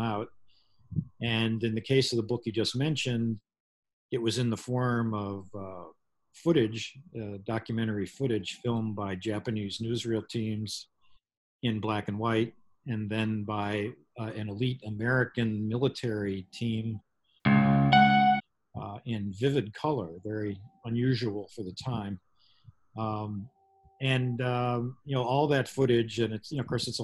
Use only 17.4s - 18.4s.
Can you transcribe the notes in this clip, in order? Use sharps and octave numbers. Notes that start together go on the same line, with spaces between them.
C#2
F#5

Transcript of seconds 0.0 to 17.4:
out. And in the case of the book you just mentioned, it was in the form of uh, footage, uh, documentary footage filmed by Japanese newsreel teams in black and white, and then by uh, an elite American military team